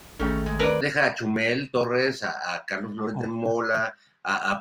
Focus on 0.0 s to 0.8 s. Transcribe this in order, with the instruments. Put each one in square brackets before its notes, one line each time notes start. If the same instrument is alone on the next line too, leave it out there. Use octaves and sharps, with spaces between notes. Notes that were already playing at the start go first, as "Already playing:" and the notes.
[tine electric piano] A1 G#4 G5 [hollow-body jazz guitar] D#2 A3 D#4 [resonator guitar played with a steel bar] C#4
[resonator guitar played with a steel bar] G#3
[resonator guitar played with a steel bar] C4 D5 [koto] A#4 B4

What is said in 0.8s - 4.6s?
deja a Chumel Torres, a, Carlos Lorente Mola, a,